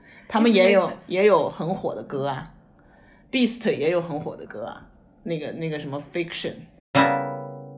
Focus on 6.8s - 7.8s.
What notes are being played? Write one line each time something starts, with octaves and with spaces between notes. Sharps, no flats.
C#3 G3 A#3 B3 E4 A5